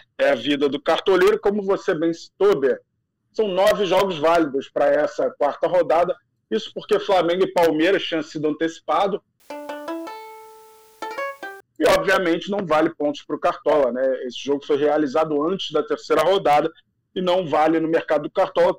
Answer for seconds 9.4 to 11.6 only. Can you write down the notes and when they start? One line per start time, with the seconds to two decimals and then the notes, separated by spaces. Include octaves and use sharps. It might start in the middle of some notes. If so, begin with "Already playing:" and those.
9.50 D4
9.69 D4
9.88 E4
10.07 A4
11.02 A4
11.11 A#4
11.18 C#5
11.43 G4